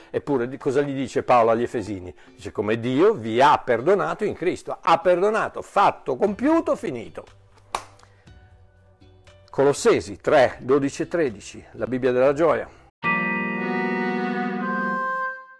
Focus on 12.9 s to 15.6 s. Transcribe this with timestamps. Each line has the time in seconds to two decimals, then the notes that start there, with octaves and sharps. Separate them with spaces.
13.04 F3 G3 A#3 A#5 D6 B6 D#7
13.58 B3 F#4
14.62 C5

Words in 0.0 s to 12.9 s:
Eppure cosa gli dice Paolo agli Efesini? Dice come Dio vi ha perdonato in Cristo. Ha perdonato, fatto, compiuto, finito. Colossesi 3, 12 e 13, la Bibbia della gioia.